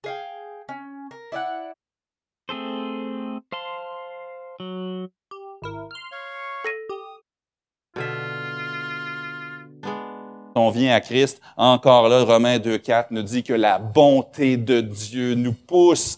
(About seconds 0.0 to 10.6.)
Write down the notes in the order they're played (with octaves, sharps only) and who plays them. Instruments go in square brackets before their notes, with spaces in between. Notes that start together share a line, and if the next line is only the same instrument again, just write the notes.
[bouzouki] G#4 F5 G5
C#4
A#4
E4 D5 D#5 F#5
[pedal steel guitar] A3 C4 G#4 A4 C5
C5 F5 A5 C6
F#3
[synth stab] G4
G#1 E4 A#4
C6 F6
[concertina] C#5 F5 C#6
[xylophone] A4 A#6 D#7
[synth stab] G4 [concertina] D#6
[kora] B2 D3 E5 [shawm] F4
[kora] G#3 B3 D4